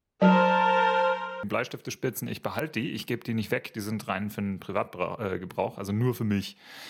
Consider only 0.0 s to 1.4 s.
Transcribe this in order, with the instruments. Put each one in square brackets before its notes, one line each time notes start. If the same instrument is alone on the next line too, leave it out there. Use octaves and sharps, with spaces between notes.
[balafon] F#3 [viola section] A#4 C5 [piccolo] A5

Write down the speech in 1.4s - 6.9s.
Bleistifte spitzen, ich behalte die, ich gebe die nicht weg, die sind rein für den Privatgebrauch, also nur für mich.